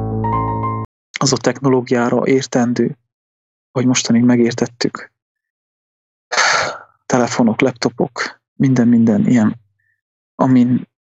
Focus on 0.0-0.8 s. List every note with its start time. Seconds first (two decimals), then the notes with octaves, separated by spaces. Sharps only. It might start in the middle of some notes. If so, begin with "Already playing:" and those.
Already playing: A1 A2
0.12 A2
0.24 A#5
0.32 A1 C6
0.48 A#5
0.53 A1
0.63 C6